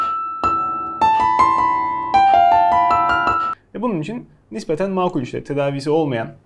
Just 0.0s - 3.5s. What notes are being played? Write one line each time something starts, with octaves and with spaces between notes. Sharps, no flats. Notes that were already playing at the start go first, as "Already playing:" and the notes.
Already playing: E6
E6
A5
B5
C6
B5
G5
F5
A5
B5
E6
F6
E6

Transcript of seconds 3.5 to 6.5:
E bunun için nispeten makul işte tedavisi olmayan,